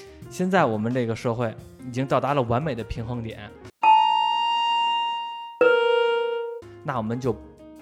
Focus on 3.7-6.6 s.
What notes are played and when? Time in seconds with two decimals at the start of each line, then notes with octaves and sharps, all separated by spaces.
3.83 A5 A#5
5.61 A#4 B4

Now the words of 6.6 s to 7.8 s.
那我们就